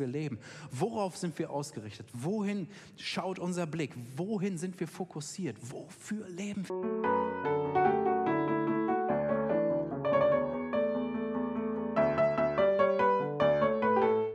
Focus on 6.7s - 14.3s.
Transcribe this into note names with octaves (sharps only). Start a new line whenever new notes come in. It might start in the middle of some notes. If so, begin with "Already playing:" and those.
Already playing: F#3
A3
F#2 B4
F#2
D3 A4
F#2
F#4
A3 G4
F#2 F#4
D3 E4
A3 E4
A3 E4
A3 F#4
D2 D4
A3 C#4
E3 D4
D2
C#3
D5
D2 C#5
D5
E2 C#5
E2
A3 D5
E2
A3
E2
A3
E2
D2 E5
D2 E5
D2 E5
G3 D5
G3 C#5
G3 B4
D3
D2 D5
A3 C#5
A2 B4
G4
A2 A4